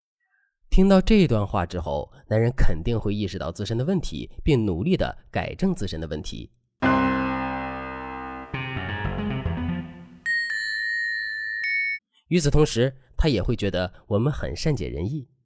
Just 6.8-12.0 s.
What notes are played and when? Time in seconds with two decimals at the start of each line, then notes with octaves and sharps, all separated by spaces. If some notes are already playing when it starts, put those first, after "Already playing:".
6.82 C2 C4 C6 F#6
8.54 C3
8.76 F#2
8.88 G#2
9.04 F#1
9.18 G#3
9.30 C3
9.45 E2
9.57 B3
9.68 F3
10.26 A#6
10.50 A6
11.64 C#7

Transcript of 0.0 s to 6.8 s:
听到这段话之后，男人肯定会意识到自身的问题，并努力的改正自身的问题。